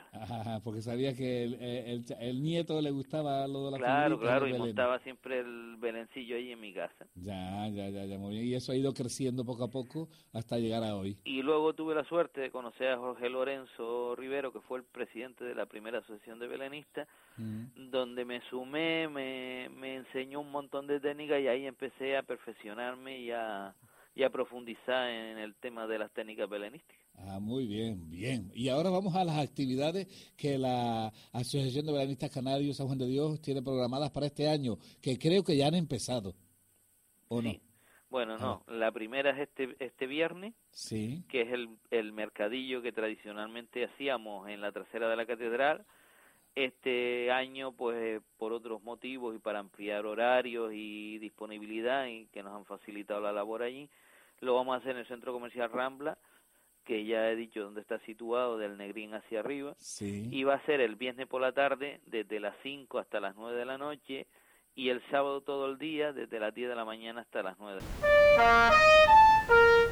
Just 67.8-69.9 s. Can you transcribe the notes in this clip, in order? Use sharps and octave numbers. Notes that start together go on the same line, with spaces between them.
D5
A#3
D#5
A5
A#4